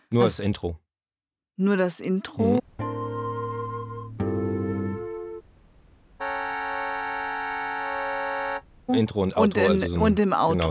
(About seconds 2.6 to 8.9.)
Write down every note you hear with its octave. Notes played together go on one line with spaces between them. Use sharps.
A2 C4 D4 A#4 C6
C2 G2 F4 A4
C#4 A4 C#5 F#5 G5 A#5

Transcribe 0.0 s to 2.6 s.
Nur das, das Intro. Nur das Intro.